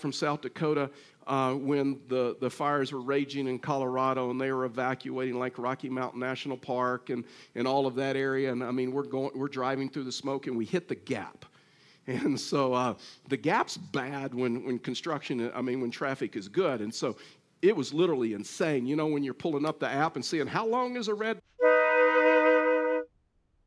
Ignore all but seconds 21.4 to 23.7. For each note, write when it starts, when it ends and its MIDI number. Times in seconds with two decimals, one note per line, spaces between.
21.60 22.98 63
21.60 22.98 71